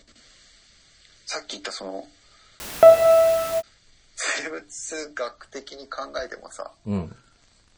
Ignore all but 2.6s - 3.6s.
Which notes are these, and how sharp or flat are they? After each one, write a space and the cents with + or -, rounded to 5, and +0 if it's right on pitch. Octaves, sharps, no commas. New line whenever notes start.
E5 -10